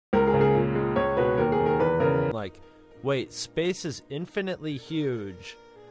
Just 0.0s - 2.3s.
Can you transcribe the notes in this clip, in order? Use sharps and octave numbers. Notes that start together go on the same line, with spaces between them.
C#2 A#4
G#4
C#3
G#4
A#2
G#3
C#2 C#5
B2 B4
D#2 A#4
G#4
D#3
A#4
E2 B4
C#3 A#4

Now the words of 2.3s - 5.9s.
like wait space is infinitely huge